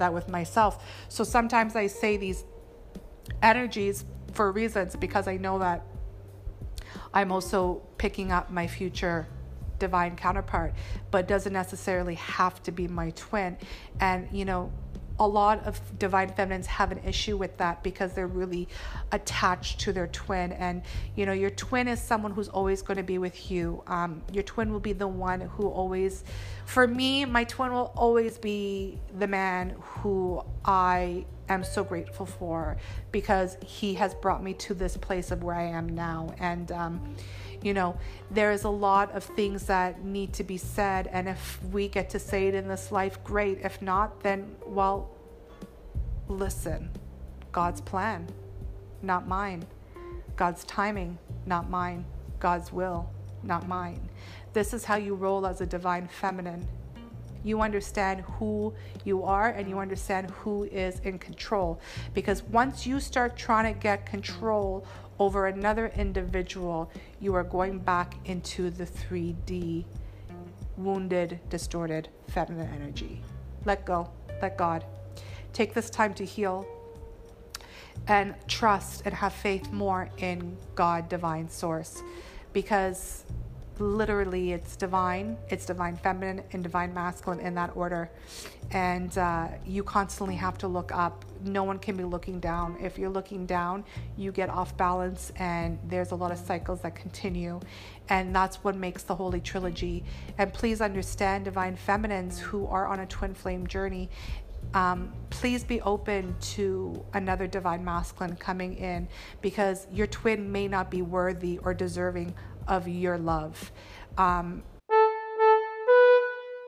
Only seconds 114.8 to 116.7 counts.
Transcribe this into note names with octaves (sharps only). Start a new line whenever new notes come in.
A4
A4
B4